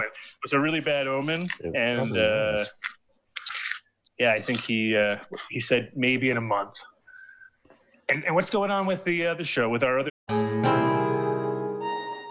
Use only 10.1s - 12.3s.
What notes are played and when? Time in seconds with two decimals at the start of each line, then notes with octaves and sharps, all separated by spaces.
10.29 A2 G#4
10.63 C3 D#3 G3 C4 E4 G#4
11.82 A#5